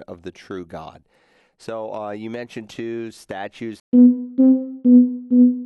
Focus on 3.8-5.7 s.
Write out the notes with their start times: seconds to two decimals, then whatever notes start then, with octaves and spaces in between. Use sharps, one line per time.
3.93 B3
4.38 C4
4.85 B3
5.31 B3